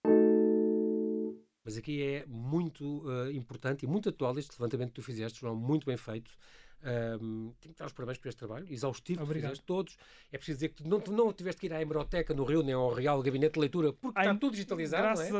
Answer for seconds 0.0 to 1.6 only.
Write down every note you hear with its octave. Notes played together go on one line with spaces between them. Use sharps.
A3 D#4 F#4 A4 A5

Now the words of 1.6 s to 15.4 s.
Mas aqui é muito uh, importante e muito atual este levantamento que tu fizeste, João, muito bem feito. Um, tenho que dar os parabéns por este trabalho, exaustivo Obrigado. fizeste todos. É preciso dizer que tu não, não tiveste que ir à hemeroteca no Rio, nem ao Real Gabinete de Leitura, porque está Ai, tudo digitalizado, Graças não é?